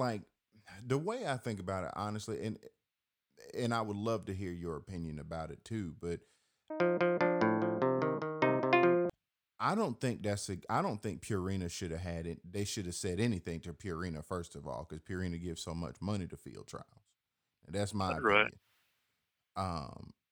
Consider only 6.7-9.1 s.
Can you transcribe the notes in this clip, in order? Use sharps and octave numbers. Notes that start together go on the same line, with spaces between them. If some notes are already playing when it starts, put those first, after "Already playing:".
Already playing: D#4
F3
F3
F3 D4
A2
F3
C3
D#3
D#3
C3 D#4
C3
F4
F3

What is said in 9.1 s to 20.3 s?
I don't think that's a. I don't think Purina should have had it. They should have said anything to Purina first of all, because Purina gives so much money to field trials. And that's my right. opinion. Um,